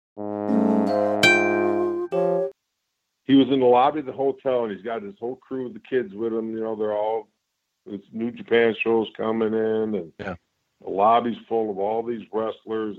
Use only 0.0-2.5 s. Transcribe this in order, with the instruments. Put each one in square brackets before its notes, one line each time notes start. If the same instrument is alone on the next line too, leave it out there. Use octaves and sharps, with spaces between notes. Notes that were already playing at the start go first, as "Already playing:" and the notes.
[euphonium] G#2
[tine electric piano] G3 C#4 [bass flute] A3
[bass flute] C5 [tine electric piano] E5 F5
[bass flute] F4 [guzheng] G5
[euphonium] F3 [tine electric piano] G4 [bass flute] C#5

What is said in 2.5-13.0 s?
he was in the lobby of the hotel, and he's got his whole crew of the kids with him. You know, they're all this New Japan shows coming in, and Yeah. the lobby's full of all these wrestlers.